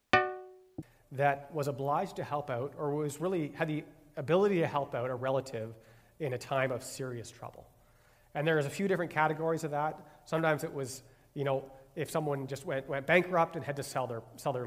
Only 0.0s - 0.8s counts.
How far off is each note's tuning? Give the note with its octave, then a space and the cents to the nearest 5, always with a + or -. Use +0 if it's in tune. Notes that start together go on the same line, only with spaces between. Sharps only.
F#4 +5 D5 +35